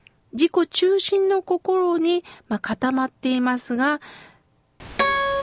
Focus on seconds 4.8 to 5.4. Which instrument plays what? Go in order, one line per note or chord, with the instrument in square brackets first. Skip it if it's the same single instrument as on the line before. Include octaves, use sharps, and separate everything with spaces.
[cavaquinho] C#5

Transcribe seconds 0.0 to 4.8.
自己中心の心に、まあ、固まっていますが、